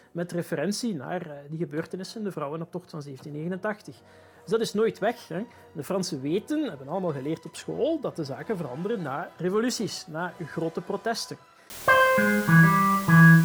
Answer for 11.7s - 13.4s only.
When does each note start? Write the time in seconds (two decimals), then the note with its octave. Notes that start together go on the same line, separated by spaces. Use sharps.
11.88 C5
12.18 G#3
12.48 E3
12.63 G3
13.08 E3